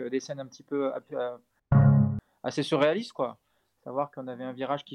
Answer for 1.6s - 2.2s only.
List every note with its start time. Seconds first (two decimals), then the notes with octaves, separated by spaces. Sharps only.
1.72 C#3
1.75 G#3
1.77 G#2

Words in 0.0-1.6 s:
euh, des scènes un petit peu euh,